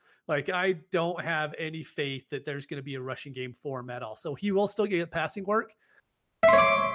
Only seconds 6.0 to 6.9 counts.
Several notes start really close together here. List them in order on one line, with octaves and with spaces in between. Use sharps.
E5 C6 C#5 D6